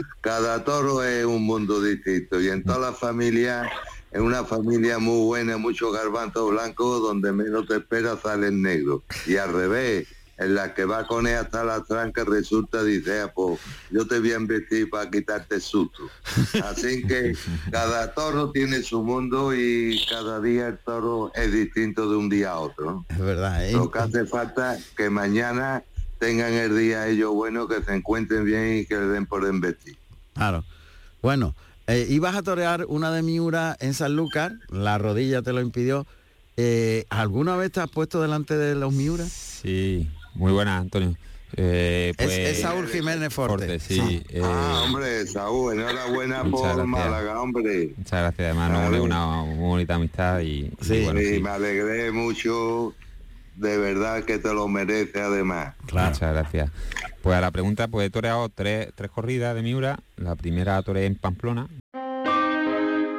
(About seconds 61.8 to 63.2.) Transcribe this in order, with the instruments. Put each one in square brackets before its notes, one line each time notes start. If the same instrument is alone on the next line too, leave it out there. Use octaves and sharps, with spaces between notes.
[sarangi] C4
[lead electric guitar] D#4 [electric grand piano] C5 D6
[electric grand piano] C4 [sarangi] G#4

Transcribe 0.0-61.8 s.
Cada toro es un mundo distinto y en toda la familia, es una familia muy buena, muchos garbanzos blancos, donde menos te esperas salen negros. Y al revés, en la que va con ella hasta la tranca resulta, dice, "Ah, pues yo te voy a investir para quitarte el susto. Así que cada toro tiene su mundo y cada día el toro es distinto de un día a otro. Es verdad, ¿eh? Lo que hace falta es que mañana tengan el día ellos bueno, que se encuentren bien y que le den por investir. Claro. Bueno, eh, ibas a torear una de Miura en Sanlúcar, la rodilla te lo impidió. Eh, ¿Alguna vez te has puesto delante de los Miura? Sí, muy buena, Antonio. Eh, Es, pues- es Saúl Jiménez Forte. sí. eh, Ah, hombre, Saúl, enhorabuena por gracias. Málaga, hombre. Muchas gracias, además nos Claro. une una muy bonita amistad y, y Sí, bueno, sí. me alegré mucho, de verdad que te lo merece además. Muchas gracias. Pues a la pregunta, pues he toreado tres, tres corridas de Miura. La primera toreé en Pamplona.